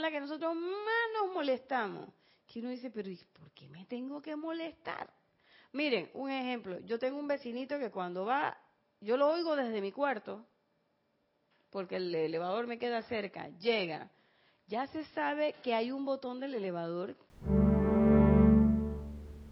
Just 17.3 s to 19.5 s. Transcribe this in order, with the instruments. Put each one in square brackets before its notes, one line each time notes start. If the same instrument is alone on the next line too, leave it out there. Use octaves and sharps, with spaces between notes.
[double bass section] D2 G3 A3